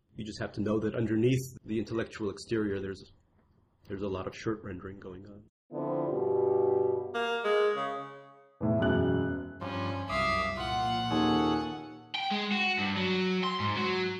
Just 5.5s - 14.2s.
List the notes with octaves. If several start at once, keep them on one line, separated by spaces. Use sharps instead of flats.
D3 F3 B3 C4 E4
G2 B2 G4
A#3
G#3
C#3
E2 A2
E1 F#2 F#6
G2 F3 C#4
C2 F#2 E5 F5 D6 D#6
A#2 F3 F4 F#5
D#2 C#4 G#4 A4
G5
G#3
F#4
G2
F#3
C6
G#2
F#3